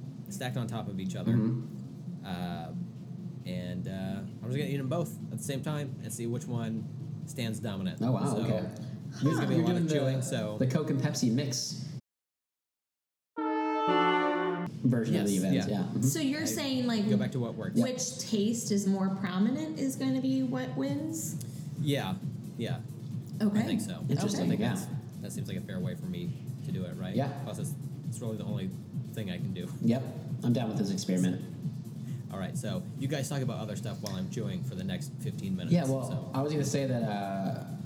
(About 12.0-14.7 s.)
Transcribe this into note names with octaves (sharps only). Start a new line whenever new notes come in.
D#4 A4
F3 D4 F#4 D5